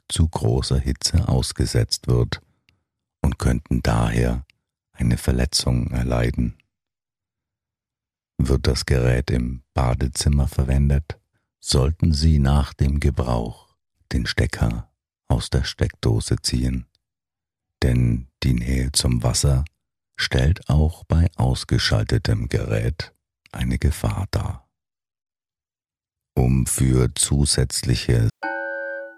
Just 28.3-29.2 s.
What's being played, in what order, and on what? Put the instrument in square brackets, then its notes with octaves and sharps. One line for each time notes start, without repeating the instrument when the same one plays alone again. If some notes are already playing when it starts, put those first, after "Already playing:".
[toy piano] E4 G5 A5 [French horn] C#5 [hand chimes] F#6 [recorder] G6